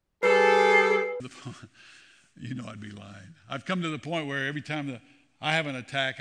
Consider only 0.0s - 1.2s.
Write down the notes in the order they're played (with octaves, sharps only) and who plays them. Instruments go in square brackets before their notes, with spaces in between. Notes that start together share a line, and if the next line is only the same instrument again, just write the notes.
[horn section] G3 G#4 A4 [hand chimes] B4 [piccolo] C7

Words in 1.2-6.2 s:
the point, you know I'd be lying. I've come to the point where every time the, I have an attack,